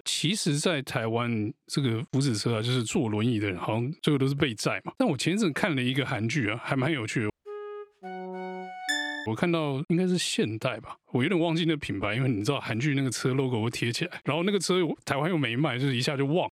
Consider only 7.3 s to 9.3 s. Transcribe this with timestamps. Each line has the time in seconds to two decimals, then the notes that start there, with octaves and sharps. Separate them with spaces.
7.46 G#4
8.03 F#3 F#5
8.32 F#5
8.89 D4 A6